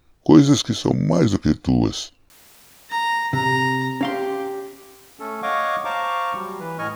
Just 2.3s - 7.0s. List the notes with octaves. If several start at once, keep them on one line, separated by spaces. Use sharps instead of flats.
A#5
C3 A#5
C#4 G4 F5 C6
A3 C#4 A4
C#5 D#5 F5 F#5 C#6 D6
C5 F5 A5 A#5 C#6 D6
F#3 G3
E3 B4
A2 D#5 G#5 C#6 F6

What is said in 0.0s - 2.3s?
coisas que são mais do que tuas,